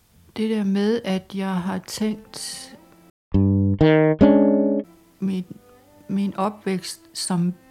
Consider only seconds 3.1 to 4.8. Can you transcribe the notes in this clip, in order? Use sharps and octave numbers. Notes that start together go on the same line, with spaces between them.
G2
D#3
G#3 C#4 D4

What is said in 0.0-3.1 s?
Det der med, at jeg har tænkt